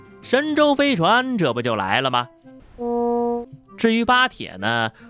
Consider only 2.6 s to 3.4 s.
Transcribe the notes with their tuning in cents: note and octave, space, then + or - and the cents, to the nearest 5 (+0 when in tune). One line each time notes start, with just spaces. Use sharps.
A#3 +35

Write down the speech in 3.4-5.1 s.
至于巴铁呢？